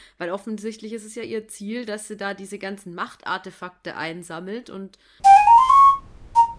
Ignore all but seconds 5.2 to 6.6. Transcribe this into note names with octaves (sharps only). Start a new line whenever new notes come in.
G5
G#5
A#5
C6
C#6
A#5